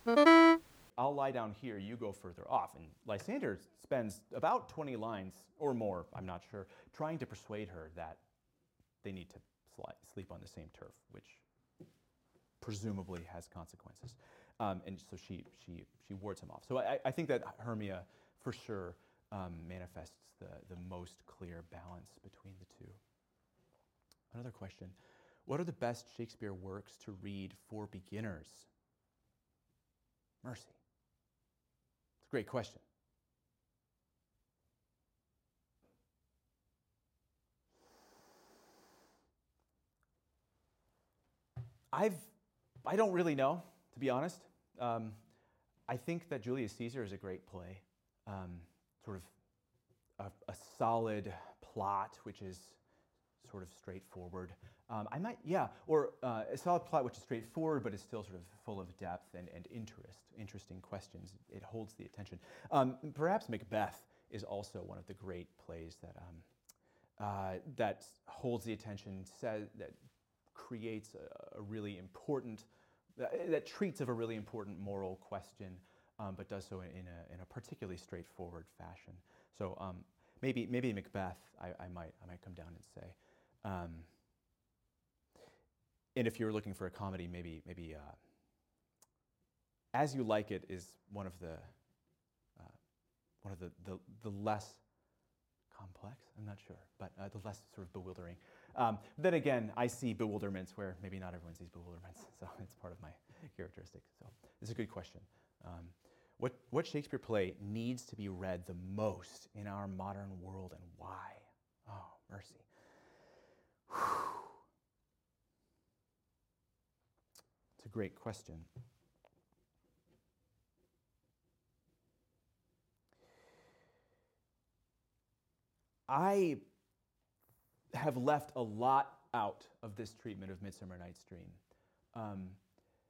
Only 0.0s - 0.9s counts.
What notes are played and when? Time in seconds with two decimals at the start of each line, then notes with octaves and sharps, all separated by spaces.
0.07 A#3
0.16 D4
0.26 E4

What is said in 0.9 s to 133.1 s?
I'll lie down here. You go further off. And Lysander spends about 20 lines or more, I'm not sure, trying to persuade her that they need to sleep on the same turf, which presumably has consequences. Um, and so she, she, she wards him off. So I, I think that Hermia, for sure, um, manifests the, the most clear balance between the two. Another question What are the best Shakespeare works to read for beginners? Mercy. It's a great question. I've, I don't really know, to be honest. Um, I think that Julius Caesar is a great play. Um, sort of a, a, solid plot, which is sort of straightforward. Um, I might, yeah, or uh, a solid plot which is straightforward but is still sort of full of depth and, and interest, interesting questions. It holds the attention. Um, perhaps Macbeth is also one of the great plays that um, uh, that holds the attention, says that creates a, a really important, that, that, treats of a really important moral question, um, but does so in a, in a particularly straightforward fashion. So um, maybe maybe Macbeth, I, I, might I might come down and say. Um, and if you're looking for a comedy, maybe maybe uh, As You Like It is one of the uh, one of the, the, the less complex. I'm not sure, but uh, the less sort of bewildering. Um, then again, I see bewilderments where maybe not everyone sees bewilderments, so it's part of my characteristic. So it's a good question. Um, what, what Shakespeare play needs to be read the most in our modern world and why? Oh, mercy. Whew. It's a great question. I have left a lot out of this treatment of Midsummer Night's Dream. Um,